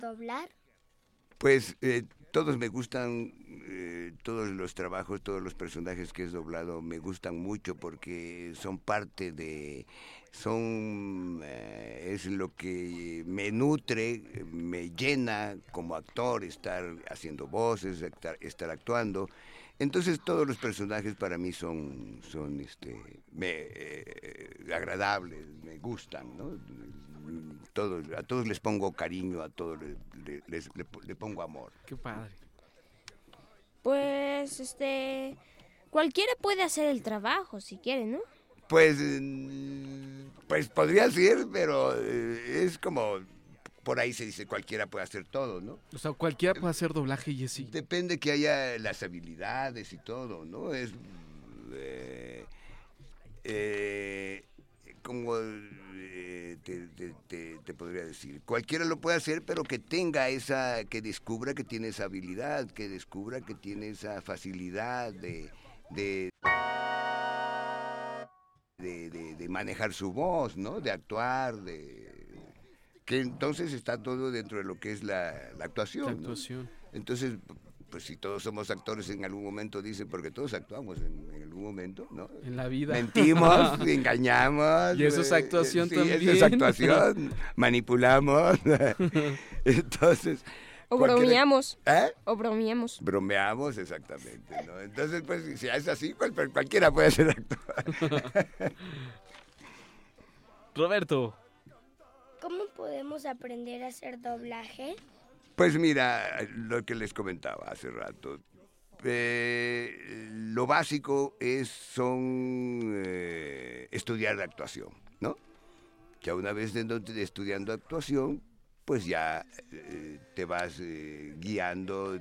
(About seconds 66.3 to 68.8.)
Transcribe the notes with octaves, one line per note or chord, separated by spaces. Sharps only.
C3 A#3 D#5 F#5 A#5 C#6 A#6 C#7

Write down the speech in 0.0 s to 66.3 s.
doblar? Pues eh, todos me gustan, eh, todos los trabajos, todos los personajes que he doblado me gustan mucho porque son parte de, son, eh, es lo que me nutre, me llena como actor estar haciendo voces, estar, estar actuando. Entonces todos los personajes para mí son, son este, me, eh, agradables, me gustan, ¿no? Todos, a todos les pongo cariño, a todos les, les- le- le pongo amor. Qué padre. Pues, este, cualquiera puede hacer el trabajo si quiere, ¿no? Pues, mm, pues podría ser, pero eh, es como, por ahí se dice, cualquiera puede hacer todo, ¿no? O sea, cualquiera puede hacer doblaje, Jessy. Depende que haya las habilidades y todo, ¿no? Es eh, eh, como eh, te, te- te- te podría decir, cualquiera lo puede hacer, pero que tenga esa, que descubra que tiene esa habilidad, que descubra que tiene esa facilidad de, de,